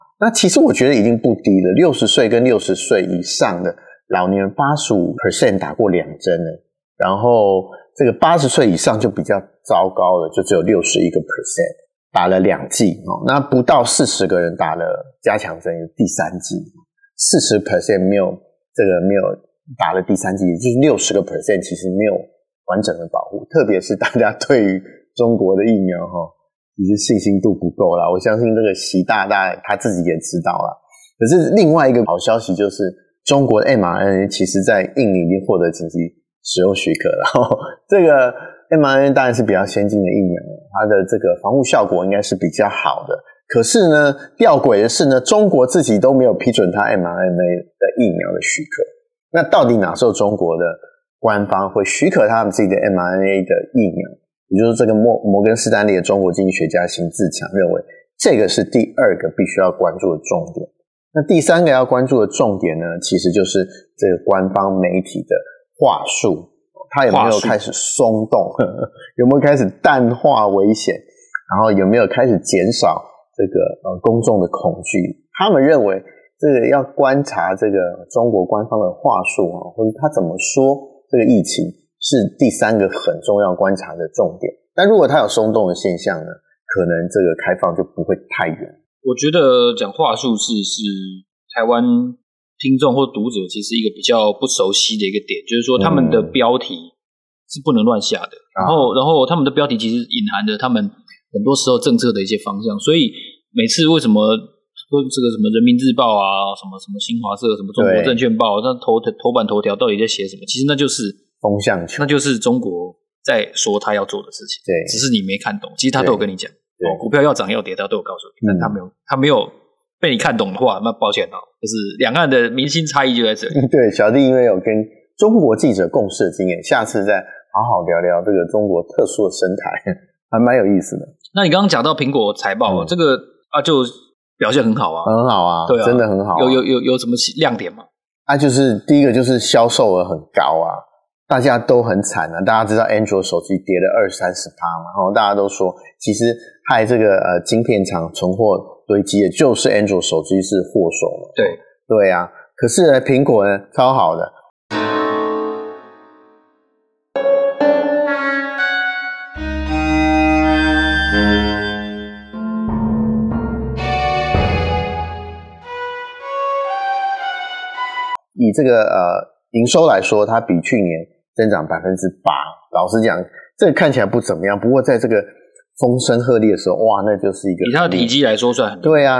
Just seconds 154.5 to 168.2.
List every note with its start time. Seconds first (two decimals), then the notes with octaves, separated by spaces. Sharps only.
154.71 A3 C4 C#4 D#4 F#4
157.16 C#5
157.60 D4
158.07 C#4
158.59 F#5
159.35 C#2 D#4
159.69 D#3 D#6
160.44 G6 A6
161.12 G#2
162.33 F3 A3
162.67 D1 C#2 G2
163.31 C2 C3 A3 A#3 A#4 F5
163.77 D3 F#4 D5
164.34 E2 G3 G#4 B4 F#5
165.64 B4
166.21 C#5
166.67 G5
167.19 F#5
167.75 B5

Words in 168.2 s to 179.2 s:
以这个呃营收来说，它比去年增长百分之八。老实讲，这个看起来不怎么样，不过在这个。风声鹤唳的时候，哇，那就是一个以它的体积来说算很对啊。